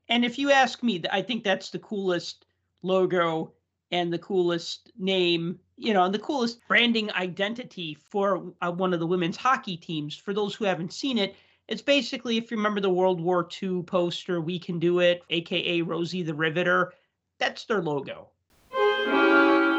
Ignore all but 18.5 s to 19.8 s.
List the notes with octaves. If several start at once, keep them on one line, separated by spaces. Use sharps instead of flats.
G#4 C5
C#4 E4 G4